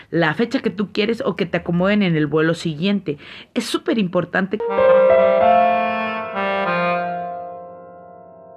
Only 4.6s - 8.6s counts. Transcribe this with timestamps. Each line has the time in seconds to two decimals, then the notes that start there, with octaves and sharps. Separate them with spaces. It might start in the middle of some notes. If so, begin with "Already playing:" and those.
Already playing: A#4
4.70 G3
4.78 C5
4.88 F3
4.93 G3
5.10 E5
5.17 G3
5.40 A3 F5
6.35 G3
6.65 F3